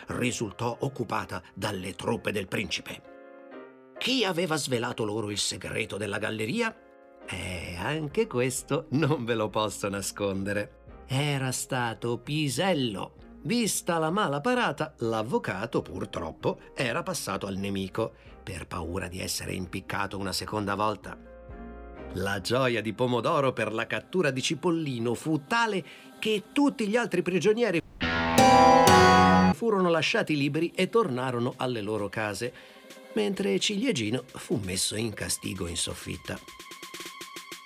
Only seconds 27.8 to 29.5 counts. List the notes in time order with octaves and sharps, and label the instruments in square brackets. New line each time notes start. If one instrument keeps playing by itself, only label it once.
[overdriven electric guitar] E2
[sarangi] E3 [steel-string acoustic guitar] C4
[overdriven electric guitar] F#2 [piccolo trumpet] F#4 [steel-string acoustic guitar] G#4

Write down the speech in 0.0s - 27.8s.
risultò occupata dalle truppe del principe. Chi aveva svelato loro il segreto della galleria? Eh, anche questo non ve lo posso nascondere. Era stato Pisello. Vista la mala parata, l'avvocato, purtroppo, era passato al nemico, per paura di essere impiccato una seconda volta. La gioia di Pomodoro per la cattura di Cipollino fu tale che tutti gli altri prigionieri